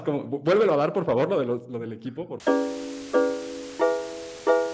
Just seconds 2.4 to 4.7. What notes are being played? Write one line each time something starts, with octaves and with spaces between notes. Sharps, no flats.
C#4 E4 G#4 B4 D5
C#4 E4 G#4 B4 D5
E4 G#4 B4 E5 G#5
E4 G#4 B4 E5 G#5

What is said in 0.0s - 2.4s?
como, vuélvelo a dar, por favor, lo, de lo del equipo, por